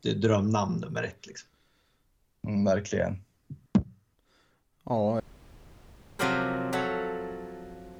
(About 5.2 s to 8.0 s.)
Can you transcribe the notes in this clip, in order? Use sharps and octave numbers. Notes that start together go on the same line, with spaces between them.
C3 F3 F#3 G4 A#4 C5
F3 F#3 A4 C#5 E5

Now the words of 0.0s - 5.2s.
drömnamn nummer ett. Liksom. Mm, verkligen. Ja,